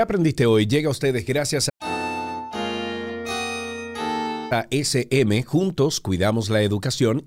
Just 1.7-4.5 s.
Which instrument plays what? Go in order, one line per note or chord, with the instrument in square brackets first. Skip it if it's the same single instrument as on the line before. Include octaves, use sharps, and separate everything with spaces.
[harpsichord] F2 B2 D#4 [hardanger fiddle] A5
[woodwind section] F2 A#3 A#4 [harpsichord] C#3 G#3 [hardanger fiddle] F4
[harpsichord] F#4 G4 F5 [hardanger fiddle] D#6
[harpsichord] D#2 G#4 [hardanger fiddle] A4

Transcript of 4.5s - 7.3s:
a SM, juntos cuidamos la educación